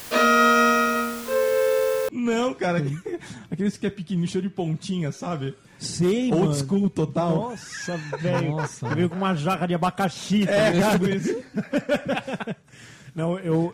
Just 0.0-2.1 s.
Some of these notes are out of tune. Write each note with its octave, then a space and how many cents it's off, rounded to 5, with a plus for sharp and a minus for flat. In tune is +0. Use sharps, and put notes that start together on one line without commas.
A#3 +20 D#5 +25
A4 +0 C5 +0